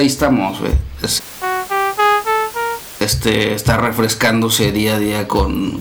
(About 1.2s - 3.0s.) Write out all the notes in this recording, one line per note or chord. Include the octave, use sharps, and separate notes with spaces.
F#4
G4
G#4
A4
A#4